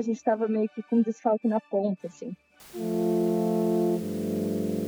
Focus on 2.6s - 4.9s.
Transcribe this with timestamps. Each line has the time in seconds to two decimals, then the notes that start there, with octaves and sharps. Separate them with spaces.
2.76 F3 A3 F4
3.97 G2 F3 A3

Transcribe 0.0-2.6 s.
gente estava meio que com desfalque na ponta, assim.